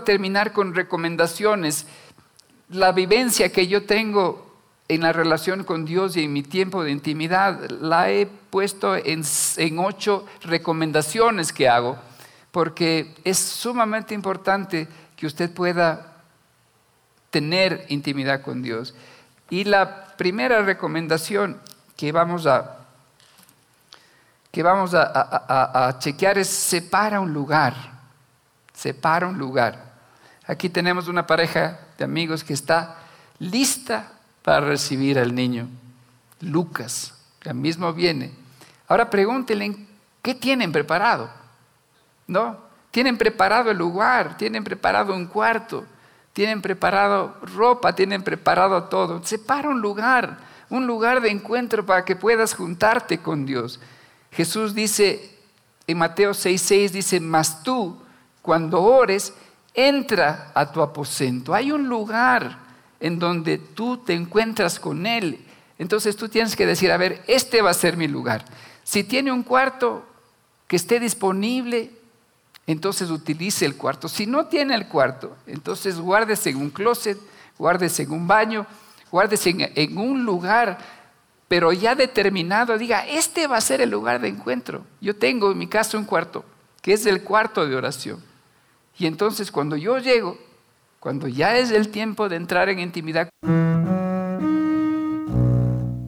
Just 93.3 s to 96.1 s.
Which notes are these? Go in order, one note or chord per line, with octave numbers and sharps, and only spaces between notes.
E3
F#3
D#4
B1